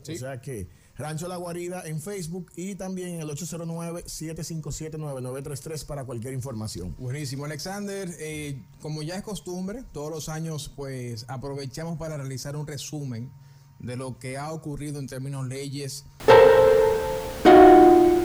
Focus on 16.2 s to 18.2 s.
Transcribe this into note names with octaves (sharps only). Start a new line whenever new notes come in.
A4 A#4 C5 A5 A#5
D#4 F4 F#4 D#5 F#5